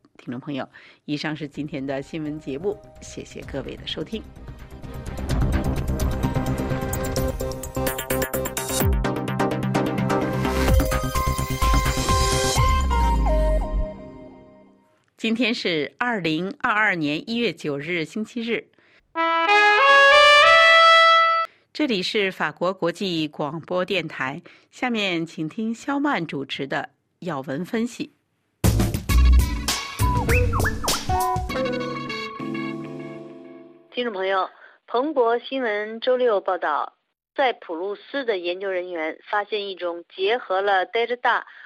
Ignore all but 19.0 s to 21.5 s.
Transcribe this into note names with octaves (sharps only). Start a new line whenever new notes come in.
E4
G#4
C#5
D5
E5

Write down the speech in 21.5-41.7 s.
这里是法国国际广播电台。下面请听肖曼主持的要闻分析。听众朋友，彭博新闻周六报道，在普鲁斯的研究人员发现一种结合了德尔塔